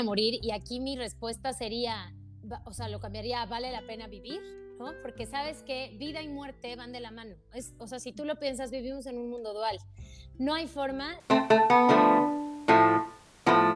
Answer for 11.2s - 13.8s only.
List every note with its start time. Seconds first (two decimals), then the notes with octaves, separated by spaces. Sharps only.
11.30 A3 C4
11.50 A3
11.70 B3
11.89 D3 F3 A3
12.68 A2 F3 A3
13.46 A2 F3 A3 B3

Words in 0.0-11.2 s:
morir y aquí mi respuesta sería, o sea, lo cambiaría, ¿vale la pena vivir? ¿No? Porque sabes que vida y muerte van de la mano. Es, o sea, si tú lo piensas, vivimos en un mundo dual. No hay forma